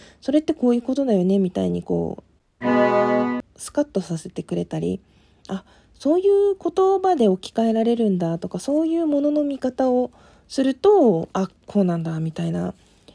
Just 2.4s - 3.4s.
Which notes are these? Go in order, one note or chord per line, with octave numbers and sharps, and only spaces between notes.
B2 G#3 B3